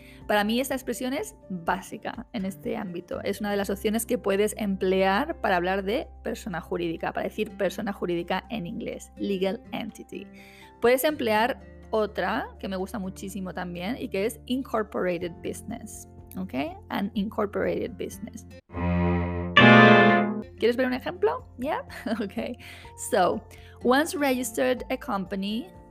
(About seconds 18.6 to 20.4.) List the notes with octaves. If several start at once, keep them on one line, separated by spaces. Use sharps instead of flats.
F2
B2 G#3 A3 F4 C5 D5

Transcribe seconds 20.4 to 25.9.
¿Quieres ver un ejemplo? Yeah? Okay. So, once registered a company